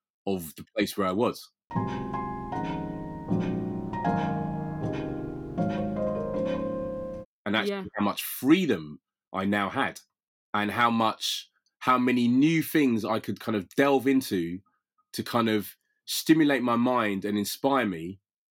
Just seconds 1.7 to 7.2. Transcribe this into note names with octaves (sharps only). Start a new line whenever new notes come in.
A#5
C#2 C3 F#3 G#5 C6
G#5 C6
F2 D#3 G#3 C#4 F#5 A#5
A#1 G#2 F#3 C#4
A#5
G#1 F#2 D#3 F5 G#5
C#2 C3 D#3 G#3
G#1 G#2 F#3 C#5 F5
C#5 F5
C5 D#5
C5
A#4 C#5
G#2 F3 A#3 C#4 C5
C#5
C5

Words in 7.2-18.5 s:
and actually yeah. how much freedom I now had, and how much, how many new things I could kind of delve into to kind of stimulate my mind and inspire me